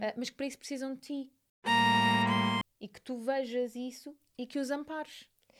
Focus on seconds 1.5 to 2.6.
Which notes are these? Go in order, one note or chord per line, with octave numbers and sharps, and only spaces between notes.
A2 G3 A#3 A#5
C6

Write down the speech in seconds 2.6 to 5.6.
e que tu vejas isso e que os ampares.